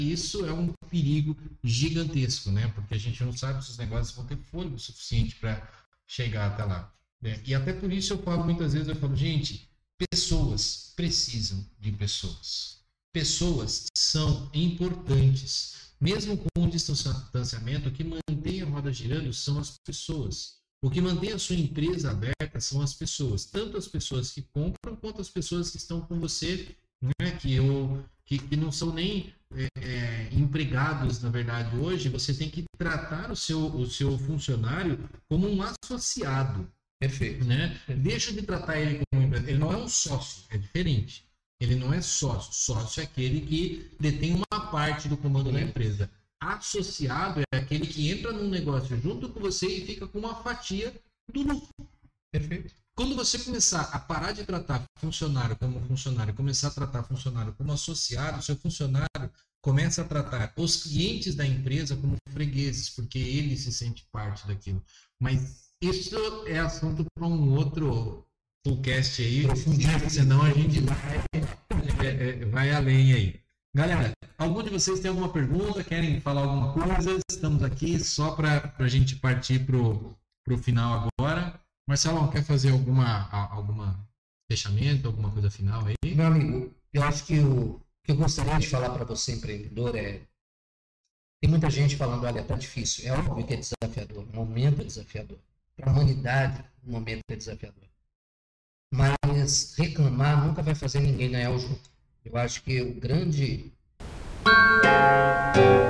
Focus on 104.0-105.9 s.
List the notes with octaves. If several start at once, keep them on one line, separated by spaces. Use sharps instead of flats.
A3 C#6 F6 G6
C#3 C5 G#5 A#6 C7
B2 C#4 G4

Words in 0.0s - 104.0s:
E isso é um perigo gigantesco, né? Porque a gente não sabe se os negócios vão ter fôlego suficiente para chegar até lá. Né? E até por isso eu falo muitas vezes, eu falo, gente, pessoas precisam de pessoas. Pessoas são importantes. Mesmo com o distanciamento, o que mantém a roda girando são as pessoas. O que mantém a sua empresa aberta são as pessoas, tanto as pessoas que compram quanto as pessoas que estão com você, né? que, eu, que, que não são nem é, é, empregados, na verdade, hoje. Você tem que tratar o seu, o seu funcionário como um associado. Perfeito. Né? Deixa de tratar ele como um empresário. Ele não é um sócio, é diferente. Ele não é sócio. Sócio é aquele que detém uma parte do comando da empresa. Associado é aquele que entra num negócio junto com você e fica com uma fatia do lucro. Perfeito. Quando você começar a parar de tratar funcionário como funcionário, começar a tratar funcionário como associado, seu funcionário começa a tratar os clientes da empresa como fregueses, porque ele se sente parte daquilo. Mas isso é assunto para um outro podcast aí, senão a gente vai, é, é, vai além aí. Galera, algum de vocês tem alguma pergunta? Querem falar alguma coisa? Estamos aqui só para a gente partir para o final agora. Marcelo, quer fazer alguma, alguma fechamento, alguma coisa final aí? Meu amigo, eu acho que o que eu gostaria de falar para você, empreendedor, é. Tem muita gente falando, olha, tá difícil. É óbvio que é desafiador, o momento é desafiador. Para a humanidade, o momento é desafiador. Mas reclamar nunca vai fazer ninguém ganhar o jogo. Eu acho que o grande